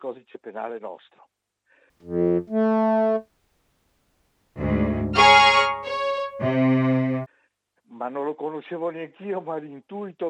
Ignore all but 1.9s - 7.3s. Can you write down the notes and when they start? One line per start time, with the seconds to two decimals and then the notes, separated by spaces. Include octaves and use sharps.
2.03 F2
2.50 A3
4.58 D2 G#2
5.16 G#4 C#5 A#5 C#6 F6
5.85 C#5
6.40 C3